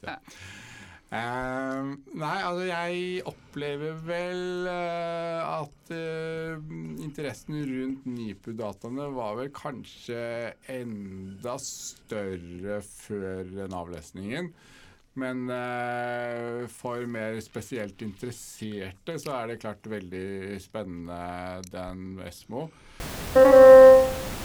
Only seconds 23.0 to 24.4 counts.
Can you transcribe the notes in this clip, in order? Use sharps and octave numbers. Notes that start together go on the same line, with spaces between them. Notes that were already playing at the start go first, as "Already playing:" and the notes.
C4
C#4
C4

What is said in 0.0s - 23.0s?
Ja. Uh, nei, altså jeg opplever vel uh, at uh, interessen rundt NIPU-dataene var vel kanskje enda større før den avlesningen. Men eh, for mer spesielt interesserte så er det klart veldig spennende den Esmo.